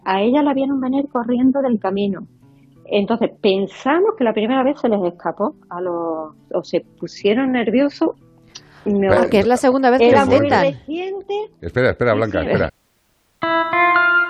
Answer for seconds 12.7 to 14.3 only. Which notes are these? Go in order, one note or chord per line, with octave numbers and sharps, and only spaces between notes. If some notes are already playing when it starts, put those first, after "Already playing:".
E4
F4
F6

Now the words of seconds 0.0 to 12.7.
A ella la vieron venir corriendo del camino. Entonces pensamos que la primera vez se les escapó a los, o se pusieron nerviosos. No, Porque es la segunda vez que lo intentan. reciente. Espera, espera, Blanca, Sí, espera.